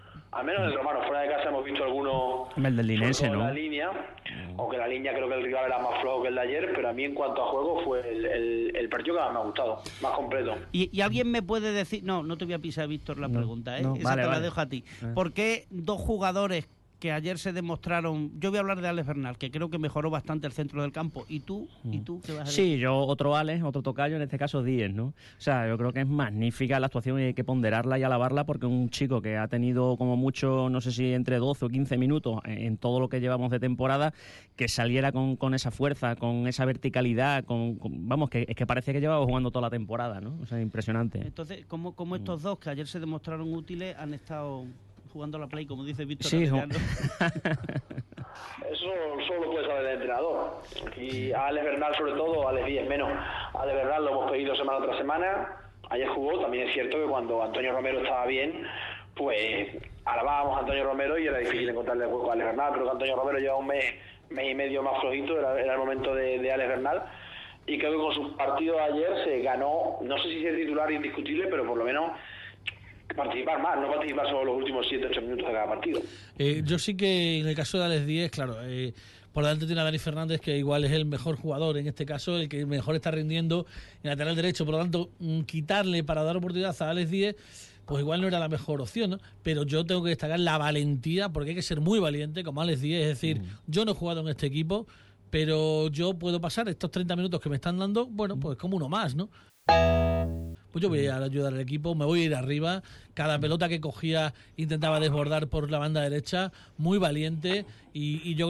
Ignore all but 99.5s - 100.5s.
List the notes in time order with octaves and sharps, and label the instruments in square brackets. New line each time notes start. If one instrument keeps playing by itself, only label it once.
[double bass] E2 [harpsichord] B3 E4 A#5 [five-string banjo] G#5